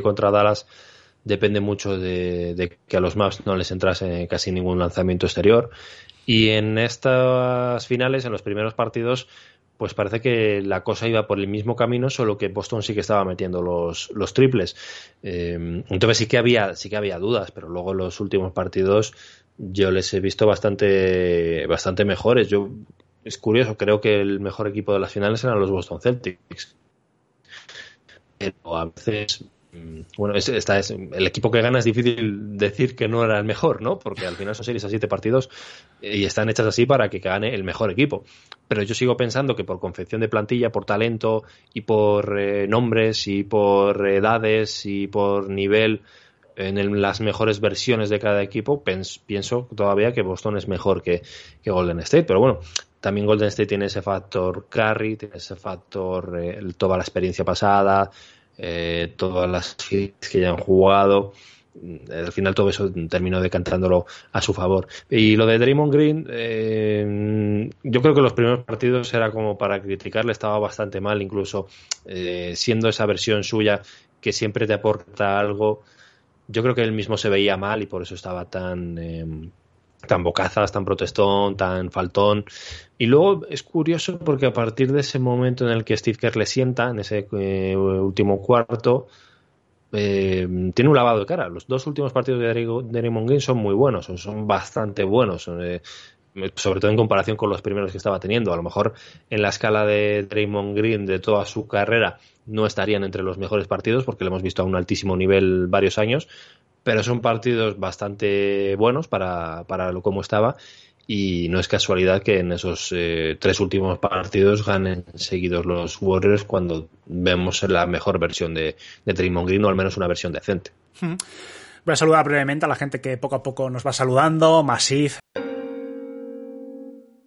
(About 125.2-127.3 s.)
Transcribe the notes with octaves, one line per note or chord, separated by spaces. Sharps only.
A#3 C4 C#4 A#4 C5